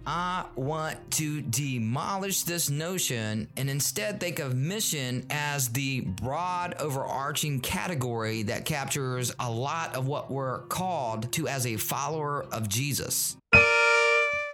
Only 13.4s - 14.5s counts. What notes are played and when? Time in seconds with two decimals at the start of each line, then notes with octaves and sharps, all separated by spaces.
13.53 A#4 D5 D#7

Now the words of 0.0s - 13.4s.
I want to demolish this notion and instead think of mission as the broad overarching category that captures a lot of what we're called to as a follower of Jesus.